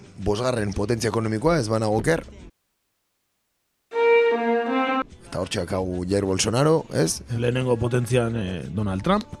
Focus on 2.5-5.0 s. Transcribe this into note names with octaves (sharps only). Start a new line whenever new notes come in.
A#4
A#3
C4